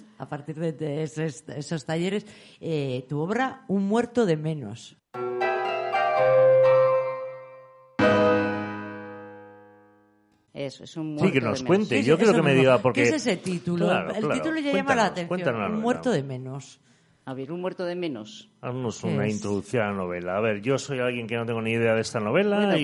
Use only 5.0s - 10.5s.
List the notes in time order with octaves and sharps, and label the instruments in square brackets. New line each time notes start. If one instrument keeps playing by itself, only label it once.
[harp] B2
G#4 B4 E5 G5
E5 F5
D#5 F5 G5 D6
C3 C5 D6
E5 A#5 C6 D6 E6
[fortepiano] G#2 B4 D#5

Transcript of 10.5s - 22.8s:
Eso, es un Sí, que muerto nos de menos. cuente. ¿Qué es Yo quiero eso que me diga porque... ¿Qué es ese título? Claro, el claro. título ya llama la atención. Un muerto de menos. A ver, un muerto de menos. Haznos ¿Qué una es? introducción a la novela. A ver, yo soy alguien que no tengo ni idea de esta novela Bueno, y